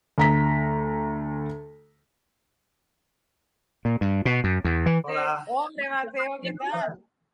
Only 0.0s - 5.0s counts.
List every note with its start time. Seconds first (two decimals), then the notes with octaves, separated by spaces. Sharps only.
0.18 D2 A#5 B6
3.85 A#2
4.01 G2
4.25 B2
4.44 F#2
4.64 E2
4.86 E3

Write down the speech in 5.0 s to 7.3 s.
Hola. Hombre, Mateo, ¿qué tal?